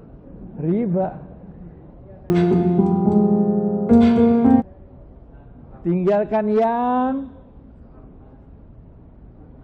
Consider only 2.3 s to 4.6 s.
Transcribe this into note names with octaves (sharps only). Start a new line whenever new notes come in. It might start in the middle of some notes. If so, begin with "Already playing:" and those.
Already playing: F3
F3
G3
G#3
A#3
A#3
C4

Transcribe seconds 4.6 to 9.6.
tinggalkan yang